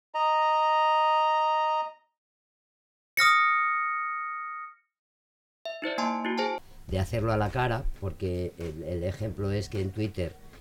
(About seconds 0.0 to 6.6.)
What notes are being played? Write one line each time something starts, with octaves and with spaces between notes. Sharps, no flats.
D#5 A#5
D#6 F6 A#6 C#7
E5
D#4 E4 C5 D5
A#3 G#5 A5 C6
E4 F#4
G#4 C5 G#5 A5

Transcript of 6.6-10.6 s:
de hacerlo a la cara, porque el, el ejemplo es que en Twitter